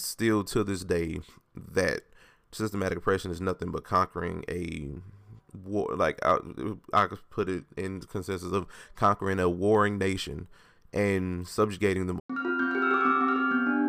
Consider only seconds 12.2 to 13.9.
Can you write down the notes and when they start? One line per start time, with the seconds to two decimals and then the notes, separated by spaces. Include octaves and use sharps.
12.29 C4
12.36 F6
12.45 F4
12.59 C4 G6
12.71 F6
12.75 G4
12.82 E6
12.91 G4 D6
13.01 E6
13.05 C4 D6
13.21 C4
13.28 F6
13.36 G4
13.51 B3 G6
13.66 D4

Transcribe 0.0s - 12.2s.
still to this day that systematic oppression is nothing but conquering a war. Like I, I could put it in consensus of conquering a warring nation and subjugating them